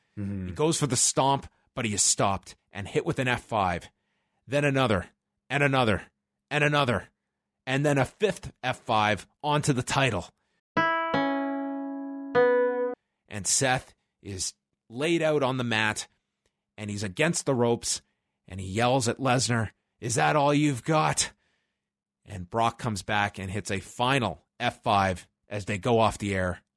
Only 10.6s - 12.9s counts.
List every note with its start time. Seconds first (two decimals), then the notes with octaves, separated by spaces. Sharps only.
10.77 E4
11.14 C#4
12.35 B3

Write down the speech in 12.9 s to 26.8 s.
And Seth is laid out on the mat, and he's against the ropes, and he yells at Lesnar, Is that all you've got? And Brock comes back and hits a final F5 as they go off the air,